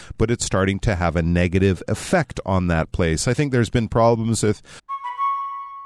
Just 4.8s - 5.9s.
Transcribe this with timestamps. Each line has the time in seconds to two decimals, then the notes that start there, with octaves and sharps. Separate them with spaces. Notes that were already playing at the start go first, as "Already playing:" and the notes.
4.89 C#6
5.04 B5
5.17 C#6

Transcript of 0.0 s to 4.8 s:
but it's starting to have a negative effect on that place. I think there's been problems with